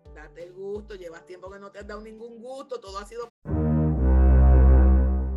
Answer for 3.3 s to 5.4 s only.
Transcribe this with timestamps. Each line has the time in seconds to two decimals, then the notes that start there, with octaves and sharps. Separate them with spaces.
3.46 D#2
3.97 C2